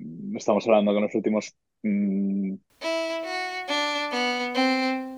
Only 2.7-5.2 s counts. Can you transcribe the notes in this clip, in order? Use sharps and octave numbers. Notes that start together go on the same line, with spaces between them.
E4
F#4
D4
B3
C4